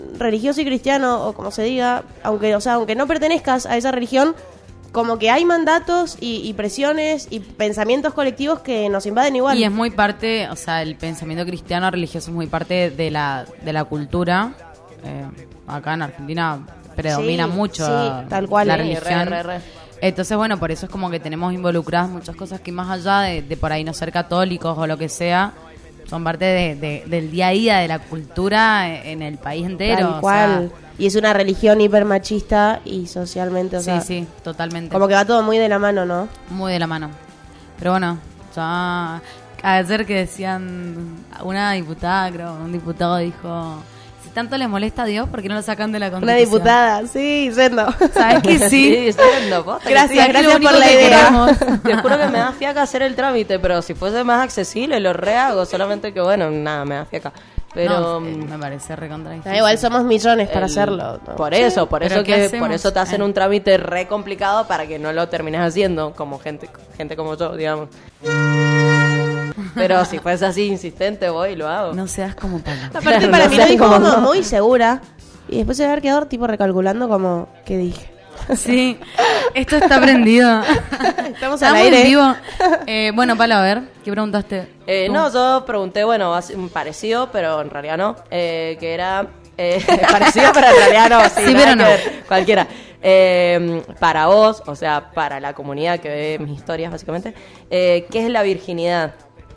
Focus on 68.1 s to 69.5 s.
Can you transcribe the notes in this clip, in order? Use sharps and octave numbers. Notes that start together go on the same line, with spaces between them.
D3 A#4